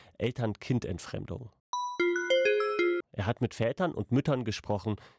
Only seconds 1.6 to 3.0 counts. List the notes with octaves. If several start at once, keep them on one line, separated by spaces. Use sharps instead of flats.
B5
F4
F#6
C5
G#4
E6
F4